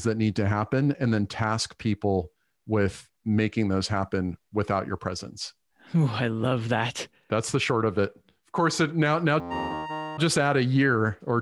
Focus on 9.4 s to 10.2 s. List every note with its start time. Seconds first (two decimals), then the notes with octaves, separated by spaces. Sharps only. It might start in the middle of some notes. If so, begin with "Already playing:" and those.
Already playing: F2
9.51 D#2 A#5
9.70 D#3
9.89 D#3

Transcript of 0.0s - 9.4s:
that need to happen and then task people with making those happen without your presence. Ooh, I love that. That's the short of it. Of course, it, now now